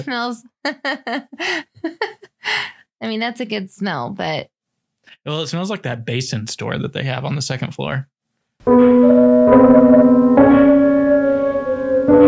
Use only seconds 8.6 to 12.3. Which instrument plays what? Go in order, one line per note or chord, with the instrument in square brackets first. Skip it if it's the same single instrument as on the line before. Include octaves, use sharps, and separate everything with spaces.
[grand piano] B3
[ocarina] D5
D#5
[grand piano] B3
C4
[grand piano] C#4 [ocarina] D5
[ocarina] D5
C#5
C5
[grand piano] D4 [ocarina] B4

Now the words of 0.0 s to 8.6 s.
smells. I mean, that's a good smell, but Well, it smells like that basin store that they have on the second floor.